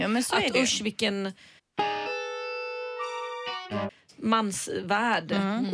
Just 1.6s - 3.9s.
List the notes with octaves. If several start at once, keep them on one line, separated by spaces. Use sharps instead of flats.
D#4 G#4 D5
A4 B4
A#5 D6
F#4
G#2 G3 G#3 G4